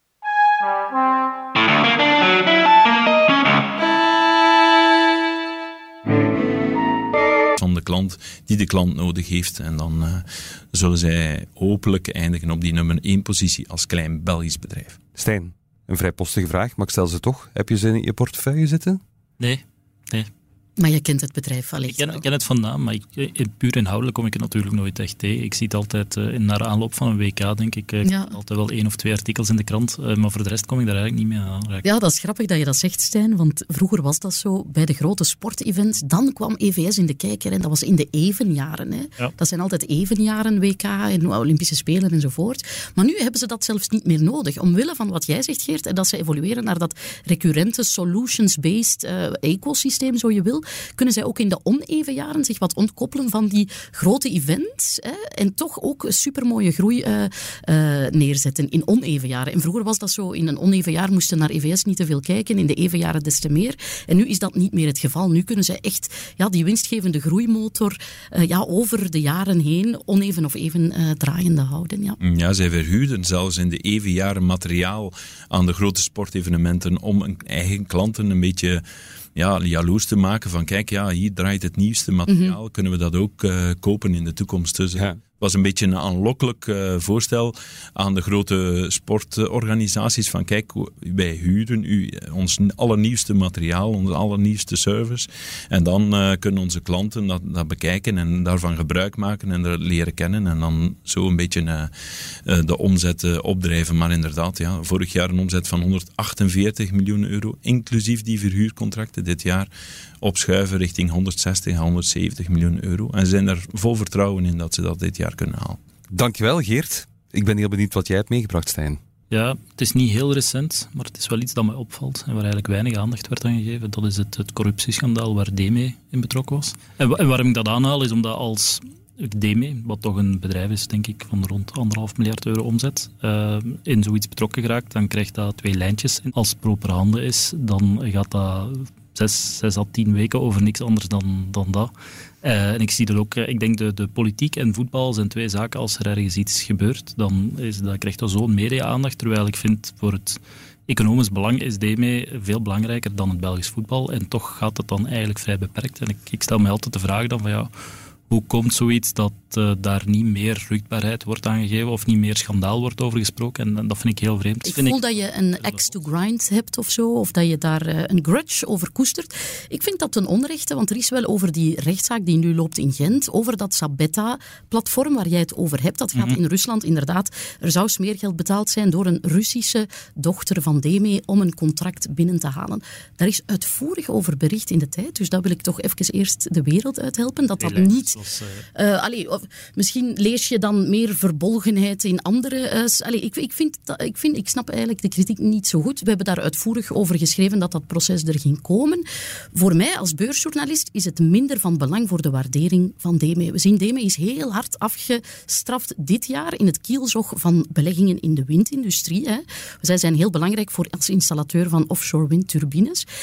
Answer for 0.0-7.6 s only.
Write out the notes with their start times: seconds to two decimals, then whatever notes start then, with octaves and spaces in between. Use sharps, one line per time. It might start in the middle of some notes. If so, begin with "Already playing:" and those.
0.24 G#5
0.60 G3
0.91 C4
1.56 A2
1.68 D2
1.84 A#3
2.00 D4
2.21 F#3
2.47 E4
2.66 A5
2.85 A#3
3.07 D#5
3.29 C#4
3.45 C#2
3.79 E4 A5
6.06 A1 A2 D3
6.35 A3 B3
6.75 A#5
7.14 D#4 A4 A#4 D5 C7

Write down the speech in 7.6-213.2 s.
van de klant, die de klant nodig heeft. En dan uh, zullen zij hopelijk eindigen op die nummer één positie als klein Belgisch bedrijf. Stijn, een vrij postige vraag, maar ik stel ze toch. Heb je ze in je portefeuille zitten? Nee, nee. Maar je kent het bedrijf al Ik ken, ik ken het vandaan, maar ik, eh, puur inhoudelijk kom ik het natuurlijk nooit echt tegen. Ik zie het altijd uh, naar aanloop van een WK, denk ik. Ja. altijd wel één of twee artikels in de krant, uh, maar voor de rest kom ik daar eigenlijk niet mee aan. Ja, dat is grappig dat je dat zegt, Stijn, want vroeger was dat zo bij de grote sportevents. Dan kwam EVS in de kijker en dat was in de evenjaren. Hè. Ja. Dat zijn altijd evenjaren, WK en Olympische Spelen enzovoort. Maar nu hebben ze dat zelfs niet meer nodig. Omwille van wat jij zegt, Geert, en dat ze evolueren naar dat recurrente, solutions-based ecosysteem, zo je wil kunnen zij ook in de oneven jaren zich wat ontkoppelen van die grote events hè, en toch ook supermooie groei uh, uh, neerzetten in oneven jaren. En vroeger was dat zo, in een oneven jaar moesten naar EVS niet te veel kijken, in de even jaren des te meer. En nu is dat niet meer het geval. Nu kunnen zij echt ja, die winstgevende groeimotor uh, ja, over de jaren heen oneven of even draaiende houden. Ja. ja, zij verhuurden zelfs in de even jaren materiaal aan de grote sportevenementen om een eigen klanten een beetje ja, jaloers te maken van kijk, ja, hier draait het nieuwste materiaal, mm -hmm. kunnen we dat ook uh, kopen in de toekomst. Dus ja was een beetje een aanlokkelijk uh, voorstel aan de grote sportorganisaties van kijk, wij huren u ons allernieuwste materiaal, onze allernieuwste service en dan uh, kunnen onze klanten dat, dat, bekijken en daarvan gebruik maken en er leren kennen en dan zo een beetje de omzet opdrijven. Maar inderdaad, ja, vorig jaar een omzet van 148 miljoen euro, inclusief die verhuurcontracten dit jaar opschuiven richting 160 à 170 miljoen euro. En ze zijn er vol vertrouwen in dat ze dat dit jaar kunnen halen. Dankjewel Geert. Ik ben heel benieuwd wat jij hebt meegebracht, Stijn. Ja, het is niet heel recent, maar het is wel iets dat mij opvalt en waar eigenlijk weinig aandacht werd aan gegeven. Dat is het, het corruptieschandaal waar DME in betrokken was. En, en waarom ik dat aanhaal is omdat als DME, wat toch een bedrijf is, denk ik, van rond anderhalf miljard euro omzet, uh, in zoiets betrokken geraakt, dan krijgt dat twee lijntjes. En als het proper handen is, dan gaat dat zes, zes à tien weken over niks anders dan, dan dat. Uh, en ik zie dat ook, ik denk de, de politiek en voetbal zijn twee zaken. Als er ergens iets gebeurt, dan is, dat krijgt dat zo'n media-aandacht. Terwijl ik vind voor het economisch belang is DME veel belangrijker dan het Belgisch voetbal. En toch gaat het dan eigenlijk vrij beperkt. En ik, ik stel me altijd de vraag dan van ja hoe komt zoiets dat uh, daar niet meer rugbaarheid wordt aangegeven of niet meer schandaal wordt over gesproken? En, en dat vind ik heel vreemd. Ik voel ik, dat je een axe to grind hebt of zo, of dat je daar uh, een grudge over koestert. Ik vind dat ten onrechte, want er is wel over die rechtszaak die nu loopt in Gent, over dat Sabetta-platform waar jij het over hebt. Dat gaat mm -hmm. in Rusland inderdaad. Er zou smeergeld betaald zijn door een Russische dochter van Deme om een contract binnen te halen. Daar is uitvoerig over bericht in de tijd, dus dat wil ik toch even eerst de wereld uithelpen. Dat dat niet Uh, allee, of, misschien lees je dan meer verbolgenheid in andere. Uh, allee, ik, ik, vind ik, vind, ik snap eigenlijk de kritiek niet zo goed. We hebben daar uitvoerig over geschreven dat dat proces er ging komen. Voor mij als beursjournalist is het minder van belang voor de waardering van DME. We zien DME is heel hard afgestraft dit jaar in het kielzog van beleggingen in de windindustrie. Hè. Zij zijn heel belangrijk voor als installateur van offshore windturbines.